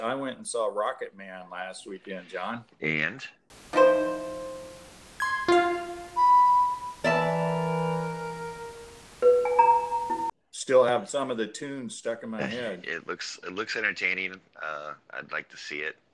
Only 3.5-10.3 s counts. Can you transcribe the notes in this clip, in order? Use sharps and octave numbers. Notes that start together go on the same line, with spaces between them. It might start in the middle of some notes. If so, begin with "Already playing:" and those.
F3 D#4 E4 C5
C6 G#6
F4 F5
B5
E3 A#4 D5 E5 A5
B4
G#5
A#5
E4